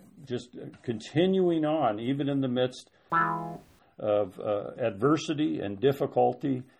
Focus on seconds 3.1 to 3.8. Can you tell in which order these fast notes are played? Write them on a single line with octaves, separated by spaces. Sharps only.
E3 F4 G#3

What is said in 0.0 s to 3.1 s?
just continuing on, even in the midst